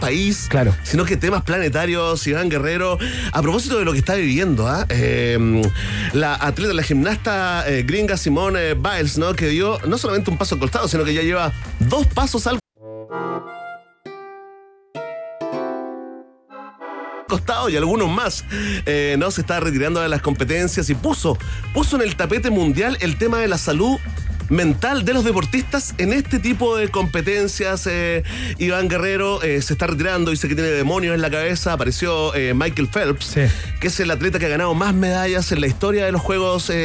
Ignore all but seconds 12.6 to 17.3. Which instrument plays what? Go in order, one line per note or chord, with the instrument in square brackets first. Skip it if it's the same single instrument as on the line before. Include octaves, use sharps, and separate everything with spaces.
[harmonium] A2
C3 F3 E4 G4 G#4 A#4
F5
[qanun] G4
A#4 E5 F5
E4 G4 A4
C4 F#4 G4 C#6
[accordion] G#3 C#4 C5 E6
C#4 D4 E4 G4 B4 E5